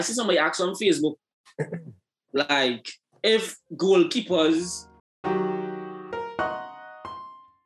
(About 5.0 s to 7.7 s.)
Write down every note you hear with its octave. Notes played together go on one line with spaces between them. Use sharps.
D#3 F#3 F#4 G4
A#4
D#5 F#5 A#5 C6 C#6 F#6
C6